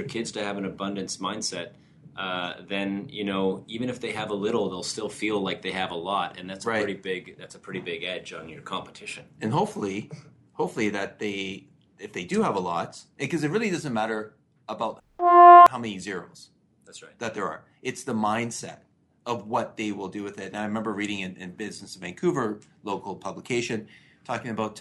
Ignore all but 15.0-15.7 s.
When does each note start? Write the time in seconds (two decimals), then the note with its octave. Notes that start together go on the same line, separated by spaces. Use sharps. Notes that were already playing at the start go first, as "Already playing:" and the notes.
15.22 F4